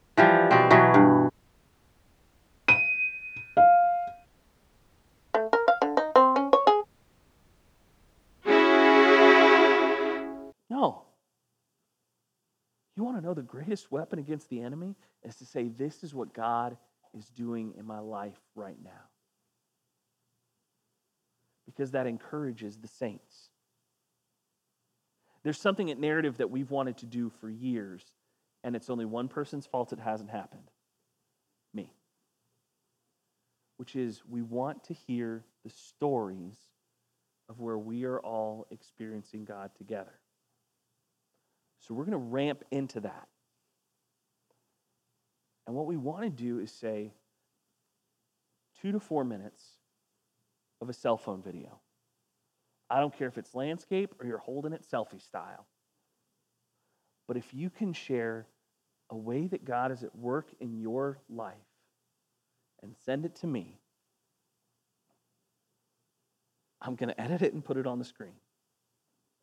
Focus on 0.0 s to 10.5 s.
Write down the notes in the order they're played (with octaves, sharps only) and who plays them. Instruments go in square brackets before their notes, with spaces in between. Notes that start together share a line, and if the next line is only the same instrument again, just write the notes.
[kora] E3 F3 G3
B2 C4
B2 E3 F#3
G2
[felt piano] D#7
F5
[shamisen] A3
A#4
F5
D3
D#4
C4
C#4
C#5
G#4
[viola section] C#4 E4 F#4 G#4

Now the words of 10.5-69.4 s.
no. You want to know the greatest weapon against the enemy is to say, This is what God is doing in my life right now. Because that encourages the saints. There's something at narrative that we've wanted to do for years, and it's only one person's fault it hasn't happened me. Which is, we want to hear the stories of where we are all experiencing God together. So we're going to ramp into that. And what we want to do is say two to four minutes of a cell phone video. I don't care if it's landscape or you're holding it selfie style. But if you can share a way that God is at work in your life and send it to me, I'm going to edit it and put it on the screen.